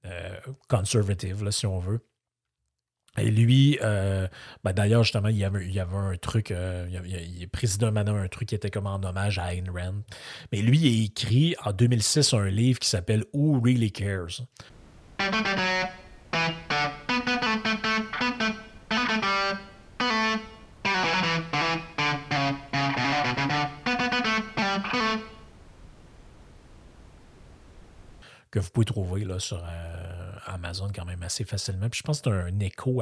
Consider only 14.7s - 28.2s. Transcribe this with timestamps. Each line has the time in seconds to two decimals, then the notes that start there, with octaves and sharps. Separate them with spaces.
15.20 G3
15.33 A3
15.46 G3
15.58 F#3
16.34 E3
16.71 D3
17.09 B3
17.27 B3
17.42 B3
17.46 A3
17.66 A3
17.84 A3
18.21 B3
18.41 A3
18.91 A3
18.97 B3
19.09 A3
19.23 G3
20.01 B3
20.10 A3
20.86 G3
20.94 F#3
21.04 E3
21.13 F#3
21.23 E3
21.54 D3
21.61 E3
21.99 D3
22.31 D3
22.36 C#3
22.74 C#3
22.97 B2
23.04 C#3
23.12 D3
23.25 B2
23.38 C#3
23.50 D3
23.87 B3
24.00 B3
24.13 B3
24.25 A3
24.58 A3
24.62 G3
24.94 B3
25.00 A3